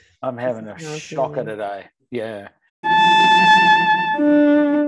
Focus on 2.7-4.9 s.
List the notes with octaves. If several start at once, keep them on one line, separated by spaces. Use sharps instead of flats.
A5
D4